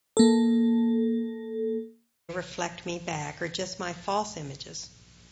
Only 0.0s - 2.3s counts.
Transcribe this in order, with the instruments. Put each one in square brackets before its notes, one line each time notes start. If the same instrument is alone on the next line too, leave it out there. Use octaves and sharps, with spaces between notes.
[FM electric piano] A#3 A4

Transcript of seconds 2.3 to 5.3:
reflect me back or just my false images.